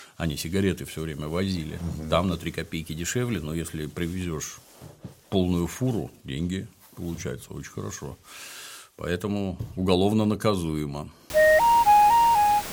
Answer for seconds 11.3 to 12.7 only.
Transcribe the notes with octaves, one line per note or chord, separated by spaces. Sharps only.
D#5
A#5
G#5
A#5
G#5